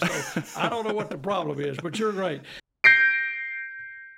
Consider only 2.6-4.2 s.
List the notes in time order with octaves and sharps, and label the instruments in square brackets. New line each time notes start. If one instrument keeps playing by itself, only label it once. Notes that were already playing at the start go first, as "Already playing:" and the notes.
[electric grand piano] G6 A#6 C7 D7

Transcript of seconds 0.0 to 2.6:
So I don't know what the problem is, but you're right.